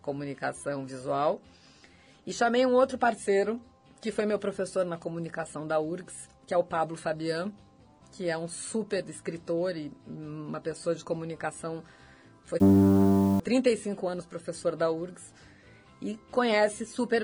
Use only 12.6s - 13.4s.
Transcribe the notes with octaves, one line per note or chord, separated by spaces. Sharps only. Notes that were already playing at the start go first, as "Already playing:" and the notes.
Already playing: G2 G3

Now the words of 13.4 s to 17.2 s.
35 anos professor da URGS, e conhece super